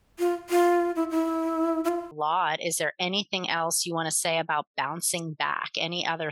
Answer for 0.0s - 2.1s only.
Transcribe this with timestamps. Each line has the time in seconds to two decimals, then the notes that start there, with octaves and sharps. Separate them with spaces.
0.19 F4
0.50 F4
0.96 E4
1.11 E4
1.84 E4
1.88 F4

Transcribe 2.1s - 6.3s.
lot. Is there anything else you want to say about bouncing back? Any other